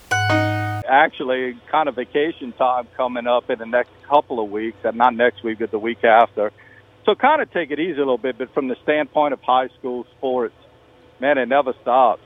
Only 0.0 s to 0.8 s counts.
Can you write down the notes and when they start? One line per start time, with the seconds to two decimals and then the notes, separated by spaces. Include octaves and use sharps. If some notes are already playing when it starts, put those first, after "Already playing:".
0.11 G#2 F#5
0.30 D#4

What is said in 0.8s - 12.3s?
Actually, kind of vacation time coming up in the next couple of weeks, and not next week, but the week after. So kind of take it easy a little bit. But from the standpoint of high school sports, man, it never stops.